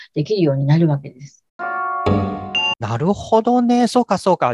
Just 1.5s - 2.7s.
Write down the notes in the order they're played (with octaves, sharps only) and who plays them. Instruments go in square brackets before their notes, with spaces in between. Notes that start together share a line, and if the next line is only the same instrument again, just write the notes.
[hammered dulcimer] F4 F#4 D5
[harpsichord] G2 [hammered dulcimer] D#5
[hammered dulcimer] C#4 A5 [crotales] F7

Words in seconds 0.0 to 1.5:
できるようになるわけです。